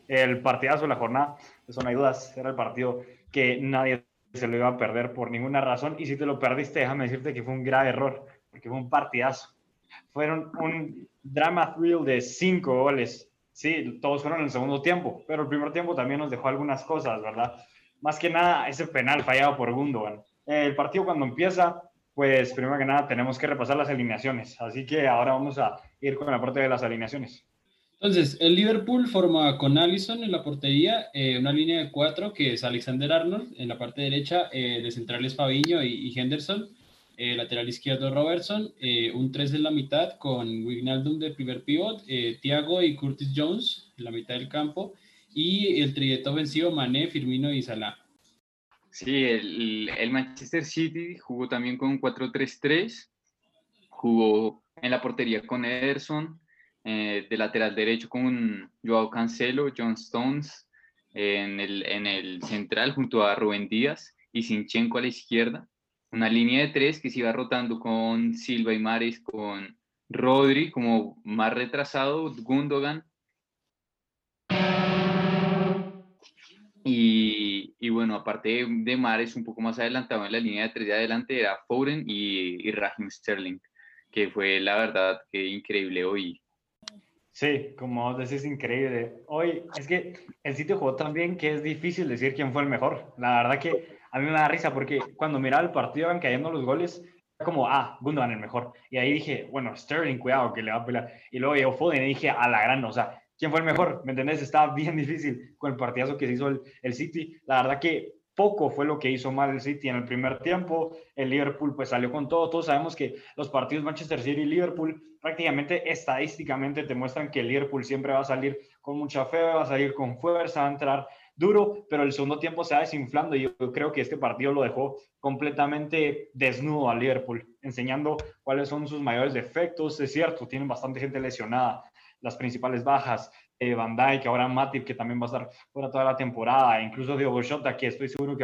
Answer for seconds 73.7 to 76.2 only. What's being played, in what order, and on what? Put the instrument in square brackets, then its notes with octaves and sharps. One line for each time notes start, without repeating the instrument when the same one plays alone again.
[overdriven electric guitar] F#3 G3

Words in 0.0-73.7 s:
El partidazo de la jornada, eso no hay dudas, era el partido que nadie se lo iba a perder por ninguna razón. Y si te lo perdiste, déjame decirte que fue un grave error, porque fue un partidazo. Fueron un drama thrill de cinco goles. Sí, todos fueron en el segundo tiempo, pero el primer tiempo también nos dejó algunas cosas, ¿verdad? Más que nada, ese penal fallado por Gundogan. El partido cuando empieza, pues primero que nada tenemos que repasar las alineaciones. Así que ahora vamos a ir con la parte de las alineaciones. Entonces, el Liverpool forma con Allison en la portería eh, una línea de cuatro que es Alexander Arnold, en la parte derecha eh, de centrales Fabiño y, Henderson, eh, lateral izquierdo Robertson, un 3 en la mitad con Wignaldum de primer pivot, Thiago y Curtis Jones en la mitad del campo y el trillete ofensivo Mané, Firmino y Salah. Sí, el, el, Manchester City jugó también con 4-3-3, jugó en la portería con Ederson, eh, de lateral derecho con Joao Cancelo, John Stones, en, el, en el central junto a Rubén Díaz y Sinchenko a la izquierda. Una línea de tres que se iba rotando con Silva y Mares, con Rodri como más retrasado, Gundogan